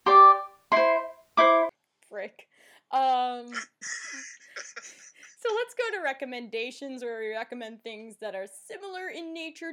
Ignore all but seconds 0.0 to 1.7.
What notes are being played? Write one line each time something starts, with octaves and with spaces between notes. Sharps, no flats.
G4 D5 C6
E4 C5 C6
E4 C5 D6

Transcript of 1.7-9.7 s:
frick. Um, so let's go to recommendations where we recommend things that are similar in nature